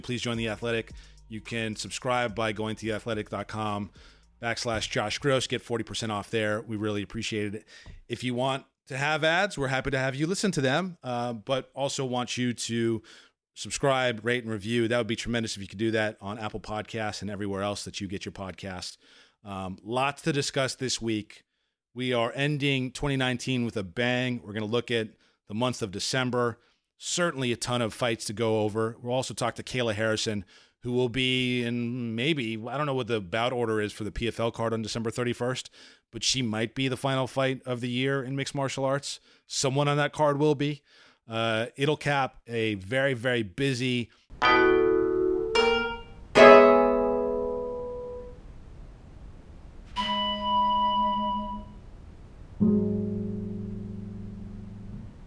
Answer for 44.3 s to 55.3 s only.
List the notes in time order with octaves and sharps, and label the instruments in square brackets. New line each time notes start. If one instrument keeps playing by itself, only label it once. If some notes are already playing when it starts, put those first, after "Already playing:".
[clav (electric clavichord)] B2 B3 G5 [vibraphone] E4 F#4 [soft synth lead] A4
[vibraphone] A#3 G5 [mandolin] A#4
[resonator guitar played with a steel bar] G#3 B3 G#4 C#5 E5
[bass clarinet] G#3 [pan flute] B5
[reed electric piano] G#2 F#3 G#3